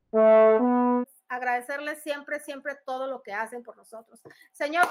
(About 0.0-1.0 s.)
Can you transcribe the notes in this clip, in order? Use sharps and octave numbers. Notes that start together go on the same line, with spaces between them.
A3
B3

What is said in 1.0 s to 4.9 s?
agradecerles siempre, siempre todo lo que hacen por nosotros. Señor